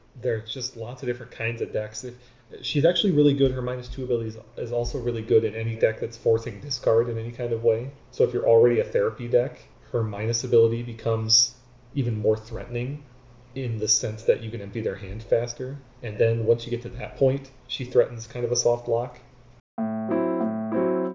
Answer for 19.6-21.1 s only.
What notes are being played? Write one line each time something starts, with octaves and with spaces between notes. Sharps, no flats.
A2
F#3 C4 E4
A2
F#3 C4 E4